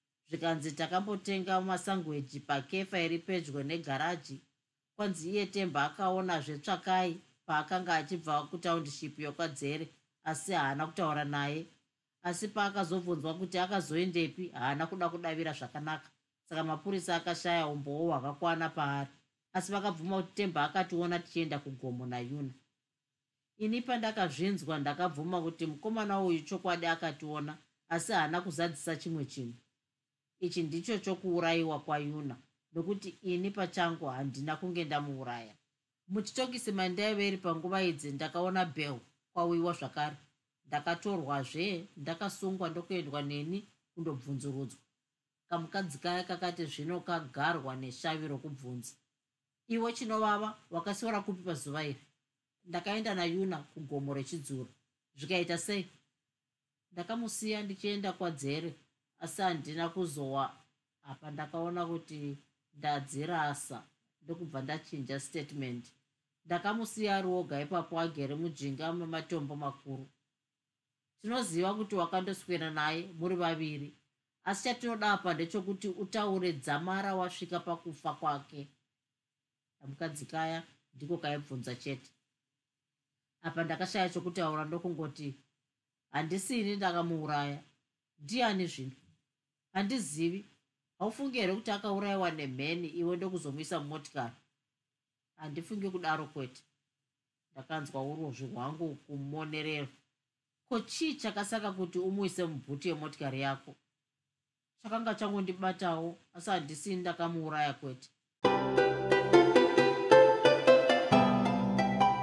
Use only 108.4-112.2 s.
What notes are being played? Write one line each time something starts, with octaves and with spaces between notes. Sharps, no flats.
C2 C3 G3 G4 B4
G4 B4
G4 B4
F4 A4
G4 B4
G4 B4
A4 C5
B4 D5
C5 E5
D5 F5
C2 B2 G3 B3 E5 G5
F5 A5
E5 G5
G5 B5